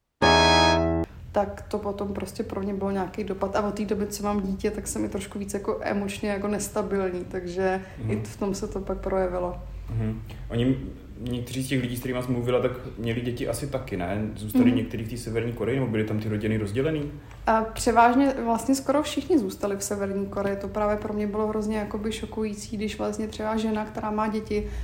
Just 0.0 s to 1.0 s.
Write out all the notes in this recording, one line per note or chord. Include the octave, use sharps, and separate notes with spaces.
E2 A3 B3 D#4 E5 G#5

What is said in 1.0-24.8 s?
tak to potom prostě pro mě bylo nějaký dopad. A od té doby, co mám dítě, tak jsem i trošku víc jako emočně jako nestabilní, takže mm. i v tom se to pak projevilo. Mm. Oni někteří z těch lidí, s kterými jsem mluvila, tak měli děti asi taky, ne? Zůstali mm. některý v té severní Koreji, nebo byly tam ty rodiny rozdělený? A převážně vlastně skoro všichni zůstali v severní Koreji. To právě pro mě bylo hrozně jakoby šokující, když vlastně třeba žena, která má děti,